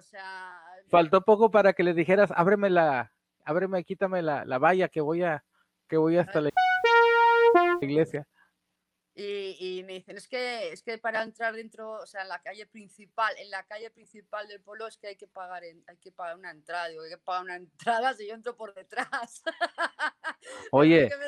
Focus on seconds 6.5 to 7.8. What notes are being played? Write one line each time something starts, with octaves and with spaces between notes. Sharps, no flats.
F#5
A#4
F4